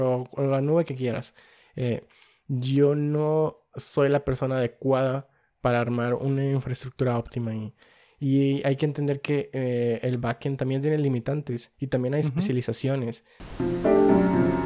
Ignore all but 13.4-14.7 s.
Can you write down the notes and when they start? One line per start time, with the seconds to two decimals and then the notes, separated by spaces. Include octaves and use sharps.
13.60 F3
13.84 A3 D4 G4
14.09 F#2
14.33 C#3 F3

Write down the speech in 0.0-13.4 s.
o, la nube que quieras. Eh, yo no soy la persona adecuada para armar una infraestructura óptima ahí. Y hay que entender que eh, el backend también tiene limitantes y también hay especializaciones.